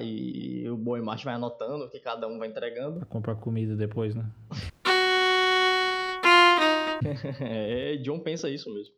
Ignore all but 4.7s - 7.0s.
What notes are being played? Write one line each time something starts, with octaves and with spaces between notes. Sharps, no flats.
F#4
F4
D#4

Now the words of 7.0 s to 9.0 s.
é, John pensa isso mesmo.